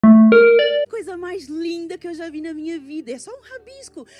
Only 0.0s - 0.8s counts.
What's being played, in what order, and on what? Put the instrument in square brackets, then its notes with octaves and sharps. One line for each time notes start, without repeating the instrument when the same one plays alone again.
[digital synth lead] A3
A#4
D5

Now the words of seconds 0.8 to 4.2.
coisa mais linda que eu já vi na minha vida. É só um rabisco,